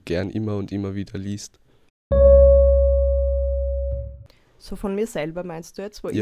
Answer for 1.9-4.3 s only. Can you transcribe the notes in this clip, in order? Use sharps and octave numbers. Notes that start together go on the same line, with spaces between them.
C2 C#5